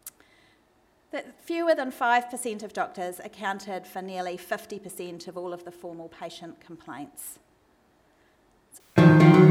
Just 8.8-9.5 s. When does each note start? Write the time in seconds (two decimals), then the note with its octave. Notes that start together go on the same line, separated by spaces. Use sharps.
8.98 D#3 F3
9.20 D#3 F3
9.34 F#3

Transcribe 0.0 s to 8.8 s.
that fewer than 5% of doctors accounted for nearly 50% of all of the formal patient complaints. It's